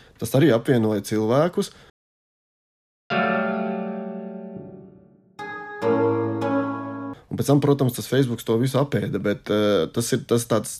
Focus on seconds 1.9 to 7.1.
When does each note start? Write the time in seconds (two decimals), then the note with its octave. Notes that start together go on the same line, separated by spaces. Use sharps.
3.10 F#3 G3 A3 F5
5.39 G#4
5.82 A2 A#3 C#4
6.41 C#4 E4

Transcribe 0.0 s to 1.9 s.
tas arī apvienoja cilvēkus.